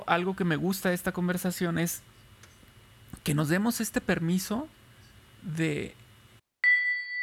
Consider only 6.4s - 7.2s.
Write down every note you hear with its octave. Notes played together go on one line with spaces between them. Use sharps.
B6